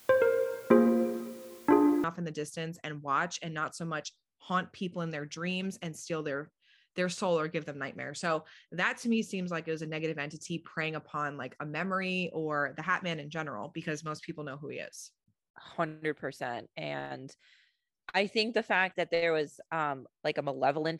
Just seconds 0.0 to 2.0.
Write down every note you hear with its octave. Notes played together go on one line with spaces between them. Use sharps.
C5
A#4
A#3 F4 G#4 C5
D4 F4 G#4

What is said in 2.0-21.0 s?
off in the distance and watch and not so much haunt people in their dreams and steal their their soul or give them nightmares. So that to me seems like it was a negative entity preying upon like a memory or the Hat Man in general, because most people know who he is. 100%. And I think the fact that there was um like a malevolent